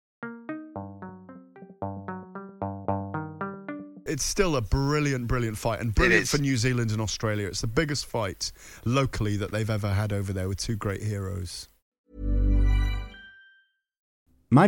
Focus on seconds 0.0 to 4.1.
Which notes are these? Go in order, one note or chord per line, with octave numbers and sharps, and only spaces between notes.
A#3
D#4
G2
F#3
C4
G4
G2
F#3
G3
G2
G2
D#3
G3
D4